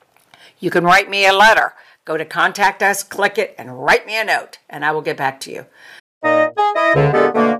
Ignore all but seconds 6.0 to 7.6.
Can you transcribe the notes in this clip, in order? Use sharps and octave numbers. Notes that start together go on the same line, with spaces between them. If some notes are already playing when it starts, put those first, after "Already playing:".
A#2 D#4 D#5
G#4
E4 D#5
C#2 D3
A#2 D3 G#3 B3 G4 A4
B2 D3 A3 A#3